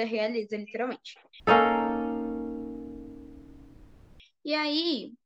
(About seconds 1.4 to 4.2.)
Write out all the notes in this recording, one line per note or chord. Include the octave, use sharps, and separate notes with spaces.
A#3 C#4 D#4 A4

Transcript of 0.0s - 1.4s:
realeza, literalmente.